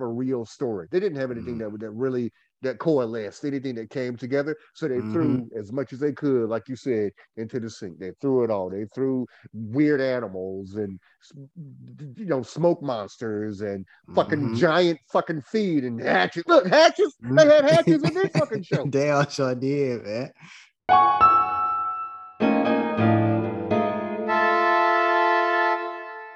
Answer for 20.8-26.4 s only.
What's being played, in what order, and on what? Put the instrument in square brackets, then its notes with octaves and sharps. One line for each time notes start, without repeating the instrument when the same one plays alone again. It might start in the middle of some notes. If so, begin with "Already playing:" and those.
[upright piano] F#5 G#5 C#6
E6
[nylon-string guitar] F3 A3 A#3 C4 C#4 D#4
A#3 D#4 A#4 G#5
A2 F3 D4 D5 F5
G2
G#3 A3 D#4 F4
[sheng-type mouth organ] F4 A4 E5 A5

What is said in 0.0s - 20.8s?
a real story. They didn't have anything mm. that would that really that coalesced, anything that came together. So they threw as much as they could, like you said, into the sink. They threw it all. They threw weird animals and you know smoke monsters and fucking Mhm. giant fucking feed and hatches. Look, hatches. They had hatches in this fucking show. They all sure did, man.